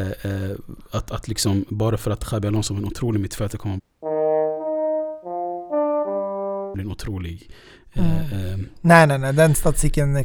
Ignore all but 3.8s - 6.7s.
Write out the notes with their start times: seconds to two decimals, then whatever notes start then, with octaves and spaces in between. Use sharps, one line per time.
4.03 D#3
4.58 D#4
5.24 F3
5.71 D4
6.05 G3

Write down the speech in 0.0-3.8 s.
eh, eh, att, att liksom, bara för att Xabi Alonso är en otrolig mittfältare kommer han